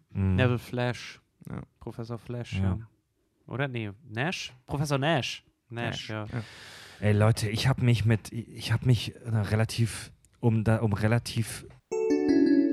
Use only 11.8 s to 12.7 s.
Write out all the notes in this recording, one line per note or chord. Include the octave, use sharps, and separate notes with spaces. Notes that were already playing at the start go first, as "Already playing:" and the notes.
F#4 A4
D4 F#4
C#4 E4
C#4